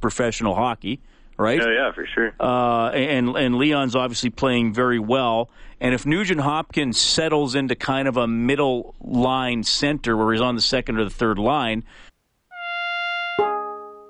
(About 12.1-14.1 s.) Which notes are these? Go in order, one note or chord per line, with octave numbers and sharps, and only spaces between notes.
F5
G#4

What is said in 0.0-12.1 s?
professional hockey, right? Yeah, yeah, for sure. Uh, and and Leon's obviously playing very well. And if Nugent Hopkins settles into kind of a middle line center where he's on the second or the third line,